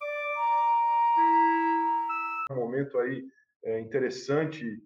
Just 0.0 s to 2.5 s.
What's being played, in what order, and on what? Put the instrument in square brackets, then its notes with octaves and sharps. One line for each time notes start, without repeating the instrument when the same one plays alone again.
[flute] D5 [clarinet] D6
[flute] A#5
[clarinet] E4
E6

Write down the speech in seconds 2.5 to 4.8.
momento aí é, interessante